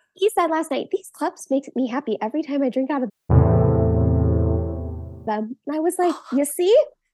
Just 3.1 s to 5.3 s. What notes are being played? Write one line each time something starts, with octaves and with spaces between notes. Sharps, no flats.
E2 A2 C3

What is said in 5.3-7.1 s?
them. And I was like, you see?